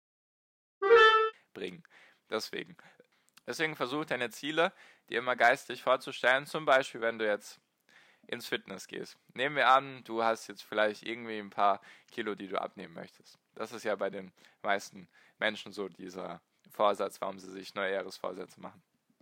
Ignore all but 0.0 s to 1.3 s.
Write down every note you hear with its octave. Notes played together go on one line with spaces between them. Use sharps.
G4
A#4
A4